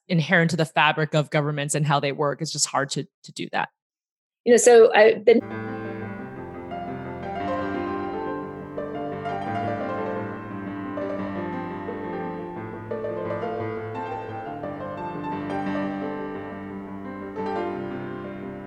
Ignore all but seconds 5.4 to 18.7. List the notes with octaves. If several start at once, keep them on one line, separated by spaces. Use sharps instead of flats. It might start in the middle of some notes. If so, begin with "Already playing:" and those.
Already playing: A2 G3 G5
A2
C4
G3
A2
C3
F2
F2
G3 F5
C3
F2
G3 G5
G2 F5
C5
G2 G4
C4 F4
G3 G4
G4
G2
A4
D3 C5
G2
G2
A3 D5
D3 F5
G2
F5
G3 G5
A2 G5
F5
A2 D5
C4 D5
C5
G3 A4
C5
A2
G3
G2
G2
C4
D5
G3
D5
G2
F3
C4
G2
A3 A4
F3
G4
C4
F3
A2
A2
A3 D5
F3 D5
C5
A2
D5
A3 F5
A2
A2
C4 A5
G5
A3 A5
A2 G5
D3 F5
G2 D5
G2 C5
F3 A5
D3
A5
G2
G3 G5
G2
D5
G2
C4 A4
G3
G2
G3
G2
G2
C4
G3
G2 A4
G4
G3 F4
C3
C3
C4
G3
C3